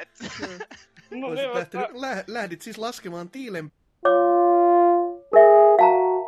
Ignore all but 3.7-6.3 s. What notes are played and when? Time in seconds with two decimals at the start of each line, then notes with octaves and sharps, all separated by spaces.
4.05 F4 C#5 D6
5.33 G#4 A#4 E5
5.79 F#4 F5 A5 A#5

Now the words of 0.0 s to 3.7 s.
että... No, Olisit niin, lähtenyt, mutta, lä, lähdit siis laskemaan tiilen